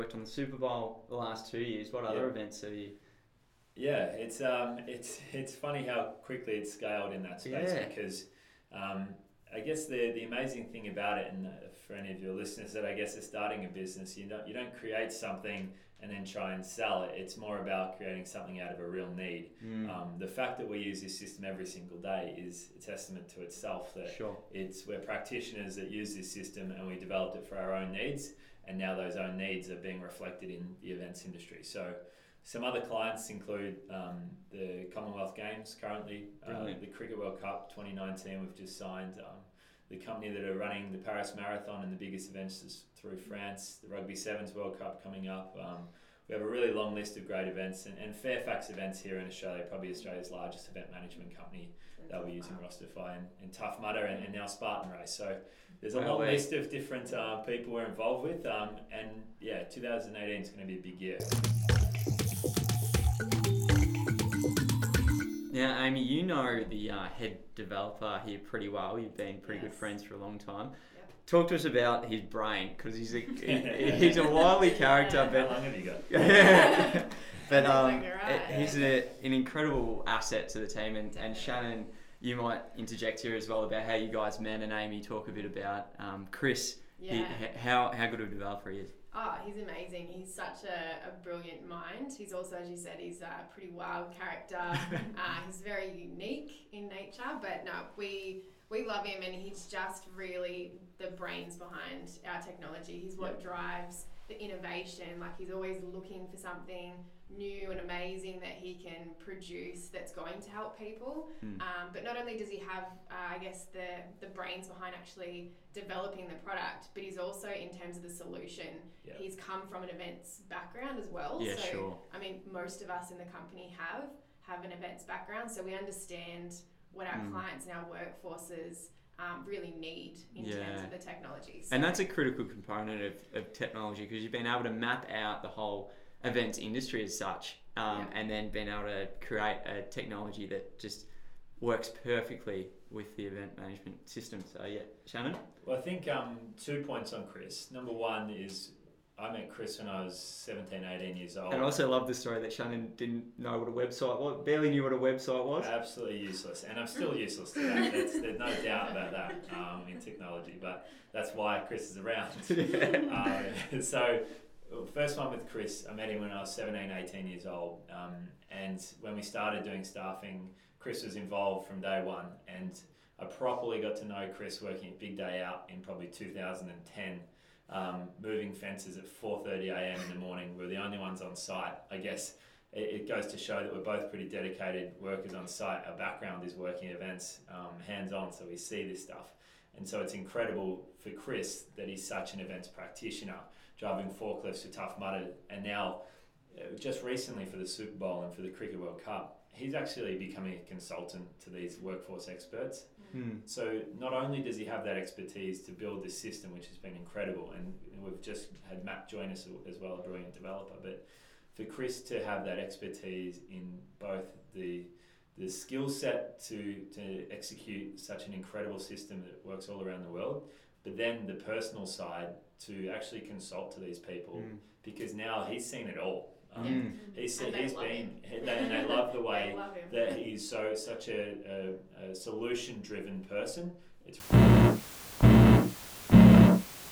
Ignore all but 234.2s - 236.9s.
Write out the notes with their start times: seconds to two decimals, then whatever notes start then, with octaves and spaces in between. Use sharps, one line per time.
234.32 B1 A#2 F#3 A3
235.23 B1 A#2 F#3 A3
236.12 B1 A#2 F#3 A3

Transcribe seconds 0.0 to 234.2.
worked on the Super Bowl the last two years. What other Yeah. events have you? Yeah, it's um, it's it's funny how quickly it's scaled in that space Yeah. because um, I guess the the amazing thing about it, and uh, for any of your listeners that I guess are starting a business, you don't you don't create something and then try and sell it. It's more about creating something out of a real need. Mm. Um, the fact that we use this system every single day is a testament to itself that sure. it's we're practitioners that use this system and we developed it for our own needs and now those own needs are being reflected in the events industry so some other clients include um, the commonwealth games currently uh, the cricket world cup 2019 we've just signed um, the company that are running the paris marathon and the biggest events through france the rugby sevens world cup coming up um, we have a really long list of great events and, and fairfax events here in australia probably australia's largest event management company They'll be using Rosterfy and, and Tough Mudder and, and now Spartan Race. So there's a Wow, long list of different uh, people we're involved with. Um, and yeah, 2018 is going to be a big year. Now, Amy, you know the uh, head developer here pretty well. You've been pretty good friends for a long time. Yep. Talk to us about his brain because he's a he- he's a wily character, How but long have you got? but um, exactly right. he's a, an incredible asset to the team. And, and Shannon, you might interject here as well about how you guys met and Amy talk a bit about um, Chris. Yeah. h- how how good of a developer he is. Oh, he's amazing. He's such a, a brilliant mind. He's also, as you said, he's a pretty wild character. uh, he's very unique in nature, but no, we we love him, and he's just really the brains behind our technology. He's what drives the innovation. Like he's always looking for something new and amazing that he can produce that's going to help people. Mm. Um, but not only does he have, uh, I guess, the the brains behind actually developing the product, but he's also in terms of the solution. Yeah. He's come from an events background as well. Yeah, so sure. I mean, most of us in the company have have an events background, so we understand what our Mm. clients and our workforces um, really need in terms of the technology. So, And that's a critical component of, of technology because you've been able to map out the whole events industry as such, um, Yeah. and then been able to create a technology that just works perfectly with the event management system. So yeah, Shannon. Well, I think um, two points on Chris. Number one is I met Chris when I was 17, 18 years old. And I also love the story that Shannon didn't know what a website was, barely knew what a website was. Absolutely useless, and I'm still useless today. That's, there's no doubt about that um, in technology, but that's why Chris is around. um, so, first one with Chris, I met him when I was 17, 18 years old, um, and when we started doing staffing, Chris was involved from day one, and I properly got to know Chris working at Big Day Out in probably 2010. Um, moving fences at 4:30 a.m. in the morning. We We're the only ones on site. I guess it, it goes to show that we're both pretty dedicated workers on site. Our background is working events, um, hands on, so we see this stuff. And so it's incredible for Chris that he's such an events practitioner, driving forklifts for Tough Mudder, and now uh, just recently for the Super Bowl and for the Cricket World Cup, he's actually becoming a consultant to these workforce experts. Hmm. So not only does he have that expertise to build this system, which has been incredible, and we've just had Matt join us as well, a brilliant developer, but for Chris to have that expertise in both the the skill set to to execute such an incredible system that works all around the world, but then the personal side to actually consult to these people Mm. because now he's seen it all. Um, Mm. He's And they he's love been and they, and they love the way love that he's so such a, a, a solution driven person. It's